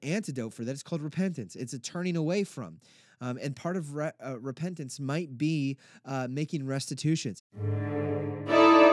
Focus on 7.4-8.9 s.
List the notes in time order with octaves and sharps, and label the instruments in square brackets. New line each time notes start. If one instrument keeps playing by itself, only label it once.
[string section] G#2 D3
D#4 E4 A4 D5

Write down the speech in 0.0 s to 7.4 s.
antidote for that. It's called repentance. It's a turning away from. Um, and part of re- uh, repentance might be uh, making restitutions.